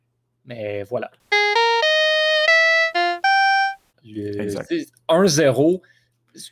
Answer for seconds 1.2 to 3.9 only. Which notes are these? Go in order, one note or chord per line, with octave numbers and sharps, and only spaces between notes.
G#4
A#4
D#5
E5
F4
G5